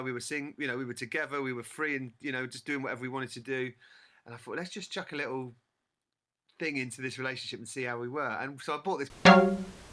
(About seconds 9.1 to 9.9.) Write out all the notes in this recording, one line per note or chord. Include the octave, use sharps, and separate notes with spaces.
F#3 G3 C#5 F5